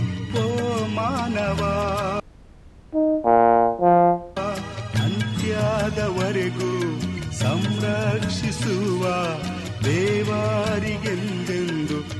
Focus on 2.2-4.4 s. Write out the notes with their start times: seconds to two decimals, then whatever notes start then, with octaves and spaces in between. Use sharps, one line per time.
2.94 D#4
3.24 A#2
3.81 F3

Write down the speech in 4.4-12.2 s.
ಅಂತ್ಯದವರೆಗೂ ಸಂರಕ್ಷಿಸುವ ದೇವಾರಿಗೆಂದೆಂದು